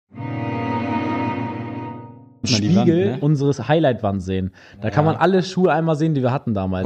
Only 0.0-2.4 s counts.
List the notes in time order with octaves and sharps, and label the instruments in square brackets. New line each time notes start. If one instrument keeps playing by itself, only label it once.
[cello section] G2 A#2 C#3 B3 D#4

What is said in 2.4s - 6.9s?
die Wand, Spiegel ne? unseres Highlight-Wand sehen. Da kann man alle Schuhe einmal sehen, die wir hatten damals.